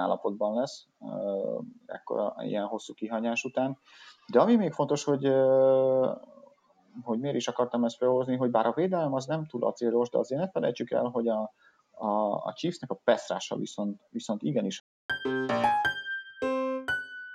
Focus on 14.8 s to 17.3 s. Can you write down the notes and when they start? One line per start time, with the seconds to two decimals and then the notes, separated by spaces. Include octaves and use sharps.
15.10 G6
15.25 C3
15.49 A#1
15.64 G#5
15.85 G6
16.42 C4
16.88 F#6